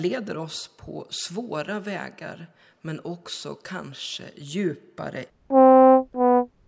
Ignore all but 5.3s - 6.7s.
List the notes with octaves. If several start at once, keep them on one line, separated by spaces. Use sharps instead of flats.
C4
B3